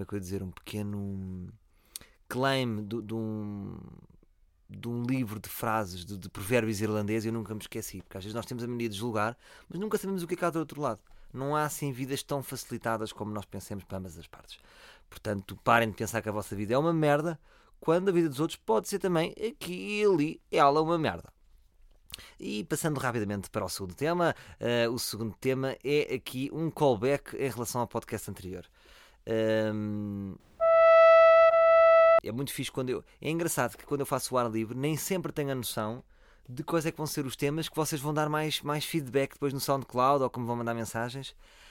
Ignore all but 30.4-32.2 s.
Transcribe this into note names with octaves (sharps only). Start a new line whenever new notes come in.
E5
E5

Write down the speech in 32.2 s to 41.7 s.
é muito fixe quando eu. É engraçado que quando eu faço o ar livre, nem sempre tenho a noção de quais é que vão ser os temas que vocês vão dar mais, mais feedback depois no SoundCloud ou como vão mandar mensagens.